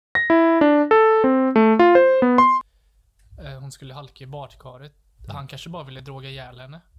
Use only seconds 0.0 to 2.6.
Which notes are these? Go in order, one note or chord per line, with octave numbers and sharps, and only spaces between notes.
A#6
E4
D4
A4
C4
A3
F4
C5
B3
C6